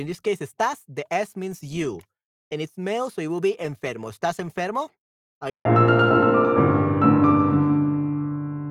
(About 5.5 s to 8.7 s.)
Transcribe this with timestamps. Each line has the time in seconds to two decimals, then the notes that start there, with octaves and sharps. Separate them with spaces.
5.65 A#1 A#2 F5
5.76 E6
5.88 F6
5.99 F6
6.10 A#1 E6
6.15 A#2
6.22 E6
6.34 D6
6.45 D6
6.56 A1 G2 D3
7.02 A1 G2 D3 E6
7.24 D6
7.51 D3